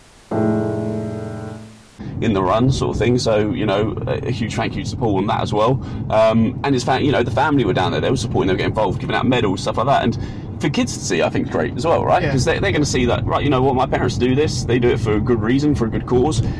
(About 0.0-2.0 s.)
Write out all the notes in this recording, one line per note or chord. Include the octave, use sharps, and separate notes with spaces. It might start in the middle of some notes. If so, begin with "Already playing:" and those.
F1 A2 G#3